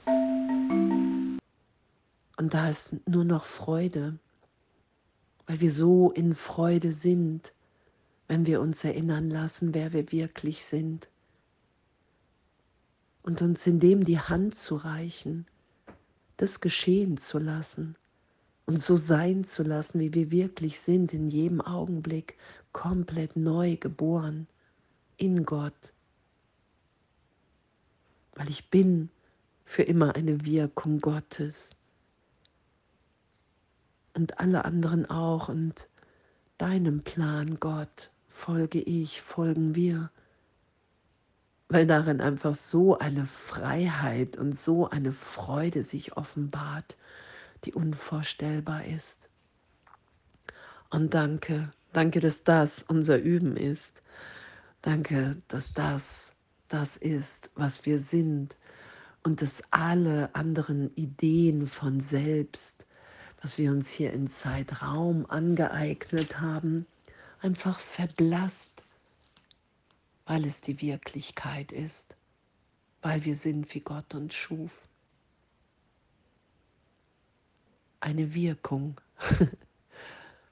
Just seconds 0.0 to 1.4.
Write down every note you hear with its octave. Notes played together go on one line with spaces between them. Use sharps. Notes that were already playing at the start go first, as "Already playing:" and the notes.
C4 E5
C4
C4
G3 E4
C4
C4